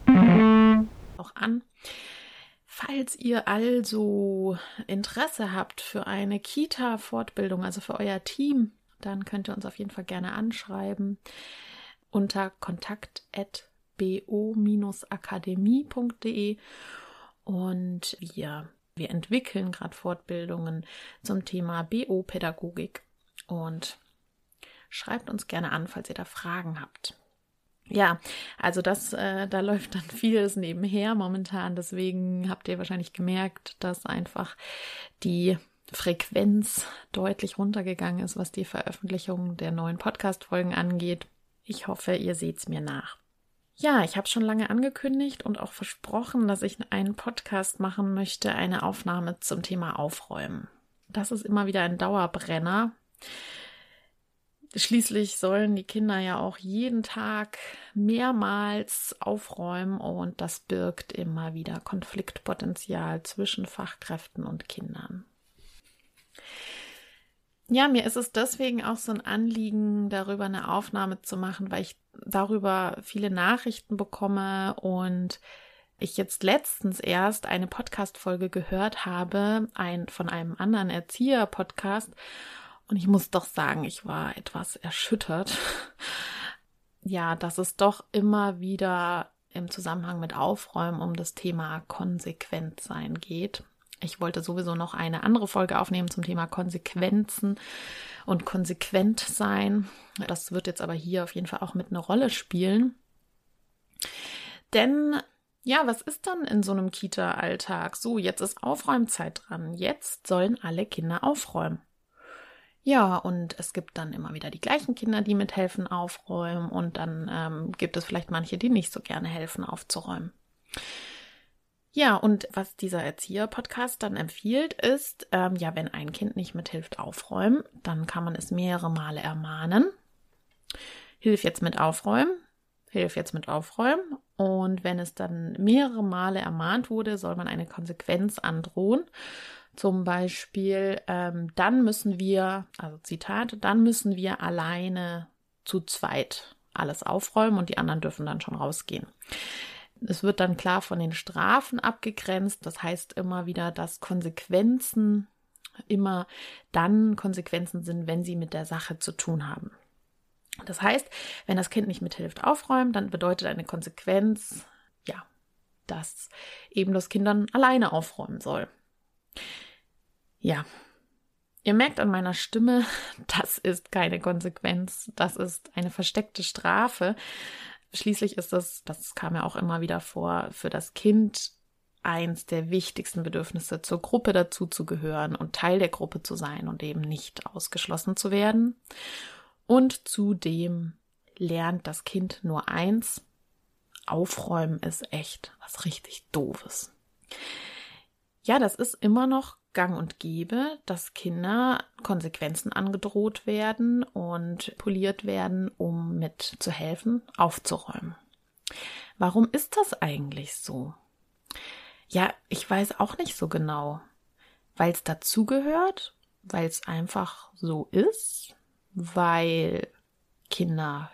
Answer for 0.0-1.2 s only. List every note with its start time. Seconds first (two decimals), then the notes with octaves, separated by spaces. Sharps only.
0.08 C4
0.15 F#3
0.21 A#3
0.28 F3
0.35 A3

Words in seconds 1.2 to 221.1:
auch an. Falls ihr also Interesse habt für eine Kita-Fortbildung, also für euer Team, dann könnt ihr uns auf jeden Fall gerne anschreiben unter kontakt@ bo-akademie.de und wir, wir entwickeln gerade Fortbildungen zum Thema BO-Pädagogik und schreibt uns gerne an, falls ihr da Fragen habt. Ja, also das, äh, da läuft dann vieles nebenher momentan. Deswegen habt ihr wahrscheinlich gemerkt, dass einfach die Frequenz deutlich runtergegangen ist, was die Veröffentlichung der neuen Podcast-Folgen angeht. Ich hoffe, ihr seht's mir nach. Ja, ich habe schon lange angekündigt und auch versprochen, dass ich einen Podcast machen möchte, eine Aufnahme zum Thema Aufräumen. Das ist immer wieder ein Dauerbrenner. Schließlich sollen die Kinder ja auch jeden Tag mehrmals aufräumen und das birgt immer wieder Konfliktpotenzial zwischen Fachkräften und Kindern. Ja, mir ist es deswegen auch so ein Anliegen, darüber eine Aufnahme zu machen, weil ich darüber viele Nachrichten bekomme und ich jetzt letztens erst eine Podcast-Folge gehört habe, ein, von einem anderen Erzieher-Podcast. Und ich muss doch sagen, ich war etwas erschüttert. ja, dass es doch immer wieder im Zusammenhang mit Aufräumen um das Thema Konsequentsein geht. Ich wollte sowieso noch eine andere Folge aufnehmen zum Thema Konsequenzen und konsequent sein. Das wird jetzt aber hier auf jeden Fall auch mit einer Rolle spielen. Denn ja, was ist dann in so einem Kita-Alltag? So, jetzt ist Aufräumzeit dran. Jetzt sollen alle Kinder aufräumen. Ja, und es gibt dann immer wieder die gleichen Kinder, die mithelfen aufräumen und dann ähm, gibt es vielleicht manche, die nicht so gerne helfen aufzuräumen. Ja, und was dieser Erzieher-Podcast dann empfiehlt, ist, ähm, ja, wenn ein Kind nicht mithilft aufräumen, dann kann man es mehrere Male ermahnen. Hilf jetzt mit aufräumen, hilf jetzt mit aufräumen. Und wenn es dann mehrere Male ermahnt wurde, soll man eine Konsequenz androhen. Zum Beispiel, ähm, dann müssen wir, also Zitat, dann müssen wir alleine zu zweit alles aufräumen und die anderen dürfen dann schon rausgehen. Es wird dann klar von den Strafen abgegrenzt. Das heißt immer wieder, dass Konsequenzen immer dann Konsequenzen sind, wenn sie mit der Sache zu tun haben. Das heißt, wenn das Kind nicht mithilft aufräumen, dann bedeutet eine Konsequenz, ja, dass eben das Kind dann alleine aufräumen soll. Ja. Ihr merkt an meiner Stimme, das ist keine Konsequenz, das ist eine versteckte Strafe. Schließlich ist es, das kam ja auch immer wieder vor, für das Kind eins der wichtigsten Bedürfnisse, zur Gruppe dazu zu gehören und Teil der Gruppe zu sein und eben nicht ausgeschlossen zu werden. Und zudem lernt das Kind nur eins, aufräumen ist echt was richtig doofes. Ja, das ist immer noch gang und gäbe, dass Kinder Konsequenzen angedroht werden und poliert werden, um mitzuhelfen, aufzuräumen. Warum ist das eigentlich so? Ja, ich weiß auch nicht so genau. Weil es dazugehört, weil es einfach so ist, weil Kinder